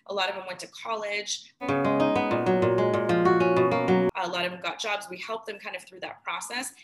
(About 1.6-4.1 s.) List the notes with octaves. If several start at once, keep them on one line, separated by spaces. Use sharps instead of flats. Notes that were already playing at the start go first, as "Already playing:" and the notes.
Already playing: B3 C#4
C#3
G#3
D#4
B3
A#2
F#3
A#2
G#3
A#2
F3
F#4
C#4
B2
A#3
F#3